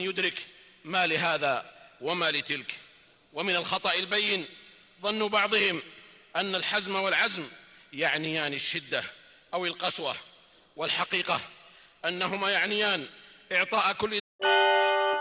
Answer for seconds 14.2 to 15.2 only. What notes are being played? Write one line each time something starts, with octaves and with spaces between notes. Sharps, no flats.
G4 D5 D#5 F5 A5 F#6 F#7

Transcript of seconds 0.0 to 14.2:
يدرك ما لهذا وما لتلك. ومن الخطأ البين ظن بعضهم أن الحزم والعزم يعنيان الشدة أو القسوة والحقيقة أنهما يعنيان إعطاء كل